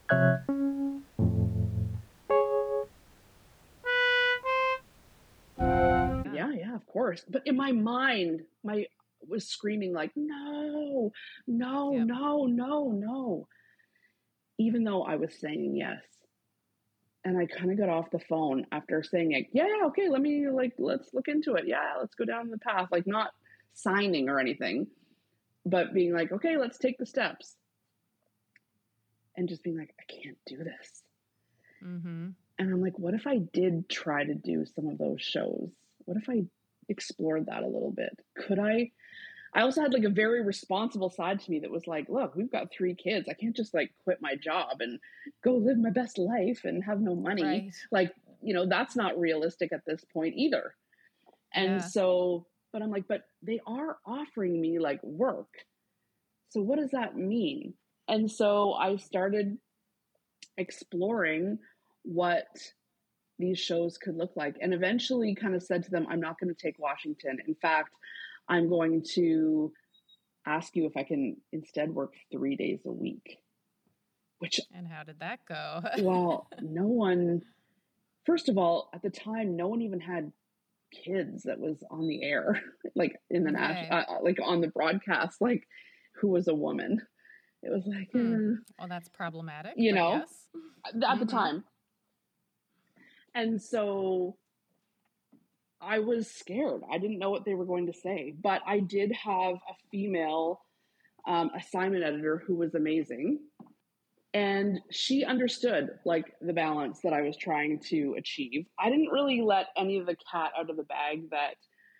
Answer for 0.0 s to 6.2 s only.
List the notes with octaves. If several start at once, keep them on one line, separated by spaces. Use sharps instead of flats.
C3 F3 C#5 E5 F#6 G#6
C#4
F2 A2
G#4 C#5
B4
C5
D1 B1 F2 F3 C4 F#5